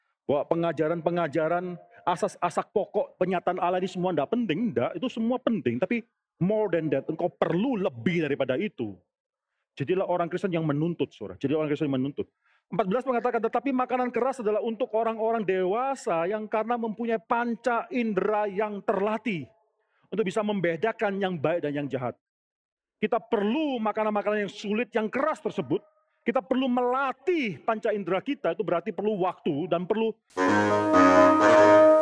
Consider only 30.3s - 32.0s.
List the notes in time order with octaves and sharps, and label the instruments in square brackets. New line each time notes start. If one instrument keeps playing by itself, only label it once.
[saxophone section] F#2
[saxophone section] G#2 [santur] A#4
[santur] D#4
[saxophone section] F#2 [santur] D#5
[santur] D#4
[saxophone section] G#2 [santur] A#4
[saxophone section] A#2
G#2
[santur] D#4